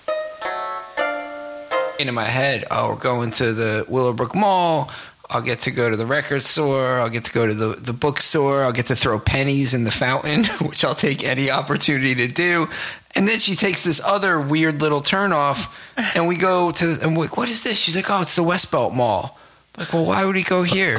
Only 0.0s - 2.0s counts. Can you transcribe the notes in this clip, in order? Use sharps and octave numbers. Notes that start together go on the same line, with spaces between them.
D#5
F#3 A3
D4 D5 F5
D#3 C5 D#5 F5